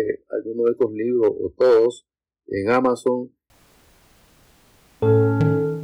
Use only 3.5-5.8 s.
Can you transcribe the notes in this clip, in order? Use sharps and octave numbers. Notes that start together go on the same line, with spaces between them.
A2 C#4 A4
D#3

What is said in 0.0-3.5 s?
algunos de estos libros, o todos, en Amazon,